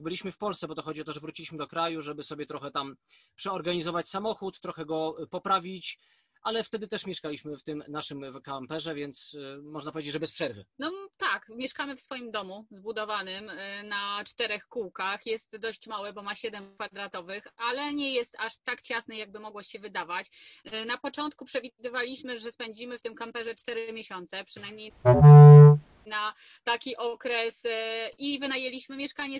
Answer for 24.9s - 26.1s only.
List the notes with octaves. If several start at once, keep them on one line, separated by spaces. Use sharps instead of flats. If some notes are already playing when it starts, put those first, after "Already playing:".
B2
E2
D3